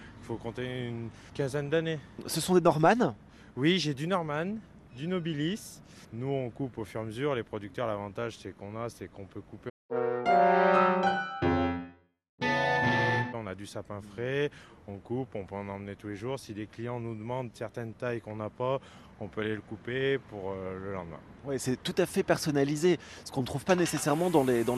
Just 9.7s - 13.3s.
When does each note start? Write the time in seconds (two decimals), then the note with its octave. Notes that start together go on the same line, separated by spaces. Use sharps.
9.90 B2 A#4
10.26 F#3 G3 F5
10.74 D#6 E6
11.03 G5 F#6
11.42 F2 C#3
12.42 E2 C#3 B3 A5
12.83 A#2 B3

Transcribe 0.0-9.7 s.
Il faut compter une quinzaine d'années. Ce sont des Normannes Oui, j'ai du Norman, du Nobilis. Nous, on coupe au fur et à mesure. Les producteurs, l'avantage, c'est qu'on a, c'est qu'on peut couper.